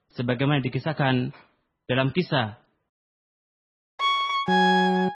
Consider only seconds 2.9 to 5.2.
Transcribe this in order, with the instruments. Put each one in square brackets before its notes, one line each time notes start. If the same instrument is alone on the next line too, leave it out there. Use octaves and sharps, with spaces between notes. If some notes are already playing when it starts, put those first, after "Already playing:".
[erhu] C#6
[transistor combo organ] F#3 [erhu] G#5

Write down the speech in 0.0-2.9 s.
sebagaimana dikisahkan dalam kisah